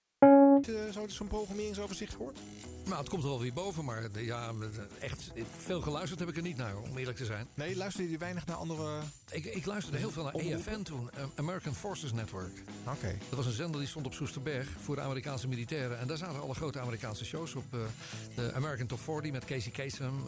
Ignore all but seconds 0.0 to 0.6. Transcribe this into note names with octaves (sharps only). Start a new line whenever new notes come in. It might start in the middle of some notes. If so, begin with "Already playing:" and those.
C#4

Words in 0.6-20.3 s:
je zo- zo'n programmeringsoverzicht hoort? Nou, het komt er wel weer boven, maar de- ja, echt veel geluisterd heb ik er niet naar, om eerlijk te zijn. Nee, luisterde je weinig naar andere... Ik, ik luisterde heel veel naar EFN toen, eh, American Forces Network. Oké. Dat was een zender die stond op Soesterberg voor de Amerikaanse militairen. En daar zaten alle grote Amerikaanse shows op. eh, de American Top 40 met Casey Kasem.